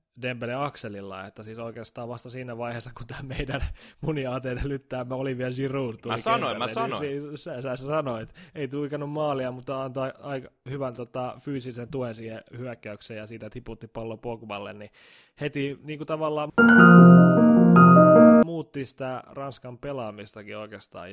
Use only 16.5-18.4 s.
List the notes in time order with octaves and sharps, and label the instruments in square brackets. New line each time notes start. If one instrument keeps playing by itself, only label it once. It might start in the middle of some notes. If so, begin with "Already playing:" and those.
[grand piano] A#3 F6
F#6
F3 D#6 F6
C3
D#4
A#3
F3
C3 D#6 F6
D#4
A#3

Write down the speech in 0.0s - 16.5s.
Dembele akselilla, että siis oikeastaan vasta siinä vaiheessa, kun tämä meidän muniaate edellyttää, me Olivia Giroud tuli Mä sanoin, mä niin sanoin. Niin, sä, sä, sä, sanoit, ei tuikannut maalia, mutta antoi aika hyvän tota, fyysisen tuen siihen hyökkäykseen ja siitä tiputti pallo Pogballe, niin heti niin kuin tavallaan